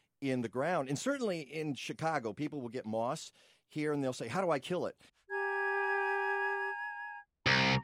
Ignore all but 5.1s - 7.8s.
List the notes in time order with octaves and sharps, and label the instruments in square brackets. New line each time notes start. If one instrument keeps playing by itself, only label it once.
[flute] G4 [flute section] G#5 A#5 G#6
[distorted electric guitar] C2 [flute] A#5